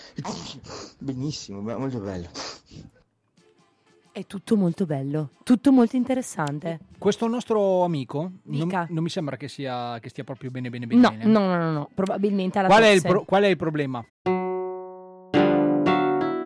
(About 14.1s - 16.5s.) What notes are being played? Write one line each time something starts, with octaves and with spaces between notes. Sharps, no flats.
F#3
D3 F3 G3 B3
F#3 F#4 E5 F5
E4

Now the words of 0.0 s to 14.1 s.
benissimo, molto bello. È tutto molto bello, tutto molto interessante. Questo nostro amico non, non mi sembra che, sia, che stia proprio bene bene bene. No, bene. no, no, no, no, probabilmente alla Qual, è il pro- qual è il problema?